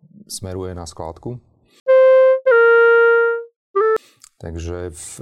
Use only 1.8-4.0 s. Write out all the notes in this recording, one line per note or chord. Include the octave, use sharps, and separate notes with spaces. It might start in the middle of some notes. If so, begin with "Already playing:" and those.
C5
C5
A#4
G4
A4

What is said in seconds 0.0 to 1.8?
smeruje na skladku.